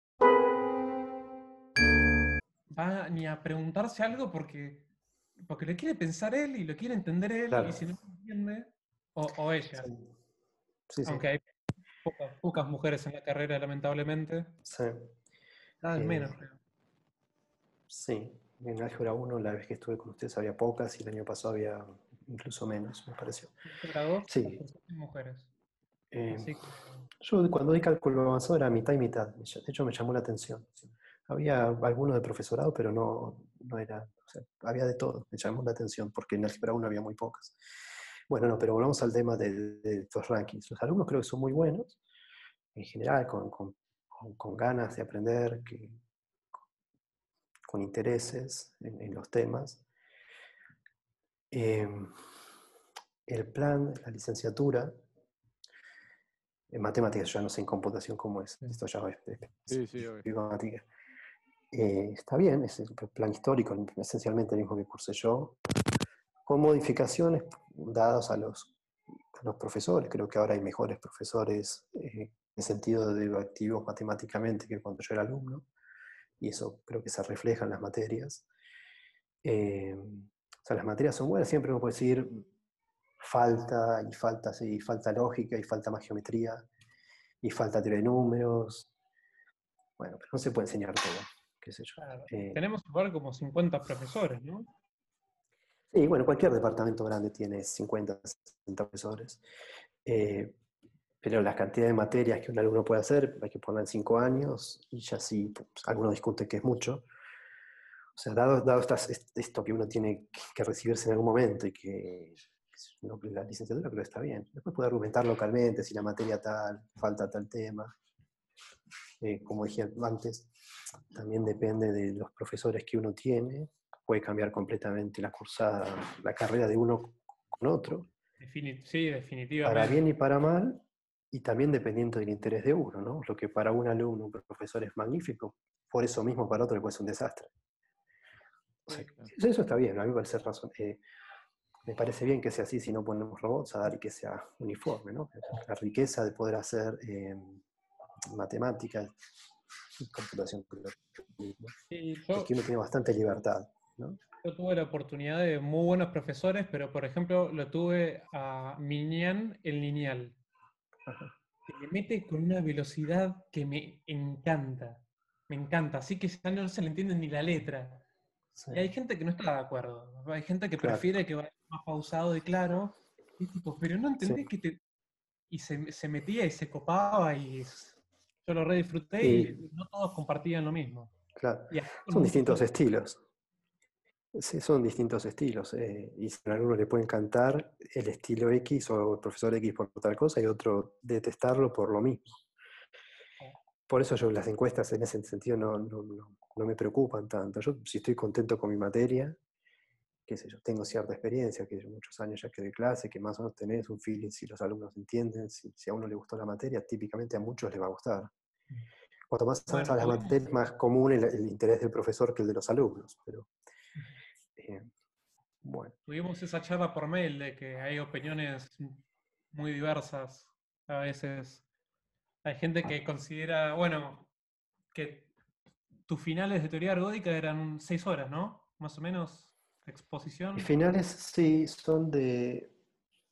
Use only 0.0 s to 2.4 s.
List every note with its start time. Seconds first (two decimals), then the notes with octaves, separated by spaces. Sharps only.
0.21 C4 G#4 A#4 B4
1.76 D2 A#3 G#6 D7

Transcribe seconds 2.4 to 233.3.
va ni a preguntarse algo porque, porque lo quiere pensar él y lo quiere entender él y si no entiende, o, ella. Sí. Aunque hay Pocas, mujeres en la carrera, lamentablemente. Sí. Cada vez menos, creo. Sí, en Álgebra 1, la vez que estuve con ustedes había pocas y el año pasado había incluso menos, me pareció. Sí. Mujeres. Eh, yo cuando di cálculo avanzado era mitad y mitad, de hecho me llamó la atención. Había algunos de profesorado, pero no, no era, había de todo, me llamó la atención, porque en álgebra 1 había muy pocas. Bueno, no, pero volvamos al tema de, estos rankings. Los alumnos creo que son muy buenos, en general, con, con, con ganas de aprender, que, con intereses en, los temas. Em, el plan, la licenciatura, en matemáticas, ya no sé en computación cómo es, esto ya es, sí, eh, está bien, es el plan histórico, esencialmente el mismo que cursé yo, con modificaciones dadas a los, los profesores. Creo que ahora hay mejores profesores eh, en sentido de activos matemáticamente que cuando yo era alumno, y eso creo que se refleja en las materias. Eh, o sea, las materias son buenas, siempre uno puede decir falta, y falta, sí, falta lógica, y falta más geometría, y falta teoría de números. Bueno, pero no se puede enseñar todo, qué sé yo. Eh, tenemos igual como 50 profesores, ¿no? Sí, bueno, cualquier departamento grande tiene 50, 60 profesores. Eh, pero la cantidad de materias que un alumno puede hacer, hay que ponerla en cinco años, y ya sí, pues, algunos discuten que es mucho. O sea, dado, dado esto que uno tiene que recibirse en algún momento y que la licenciatura creo que está bien. Después puede argumentar localmente si la materia tal, falta tal tema. Eh, como dije antes, también depende de los profesores que uno tiene. Puede cambiar completamente la cursada, la carrera de uno con otro. sí, definitivamente. Para bien y para mal, y también dependiendo del interés de uno, ¿no? Lo que para un alumno, un profesor es magnífico, por eso mismo para otro puede ser un desastre. Eso está bien, a mí me parece razón. Eh, me parece bien que sea así si no ponemos robots a dar y que sea uniforme, ¿no? La riqueza de poder hacer eh, matemáticas y computación es que uno tiene bastante libertad. ¿No? Yo tuve la oportunidad de muy buenos profesores, pero por ejemplo lo tuve a Miñán en lineal que me mete con una velocidad que me encanta. Me encanta. Así que ya no se le entiende ni la letra. Y hay gente que no está de acuerdo. Hay gente que prefiere que vaya más pausado y claro. Y tipo, pero no entendés que te. Y se, metía y se copaba y yo lo re disfruté y no todos compartían lo mismo. Claro. Son distintos estilos. Sí, son distintos estilos. Eh, y a alguno le puede encantar el estilo X o el profesor X por tal cosa y otro detestarlo por lo mismo. Por eso yo las encuestas en ese sentido no, no, no, me preocupan tanto. Yo si estoy contento con mi materia, qué sé yo, tengo cierta experiencia, que muchos años ya que de clase, que más o menos tenés un feeling si los alumnos entienden, si, a uno le gustó la materia, típicamente a muchos les va a gustar. Cuanto más avanza la materia, más común el, el, interés del profesor que el de los alumnos. Pero eh, bueno. Tuvimos esa charla por mail de que hay opiniones muy diversas. A veces hay gente que considera, bueno, que tus finales de teoría ergódica eran seis horas, ¿no? Más o menos, exposición. finales sí son de